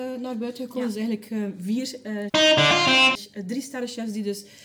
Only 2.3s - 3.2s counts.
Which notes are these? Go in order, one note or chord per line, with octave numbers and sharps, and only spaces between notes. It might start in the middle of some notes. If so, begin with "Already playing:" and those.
D#4
D3
F4
C4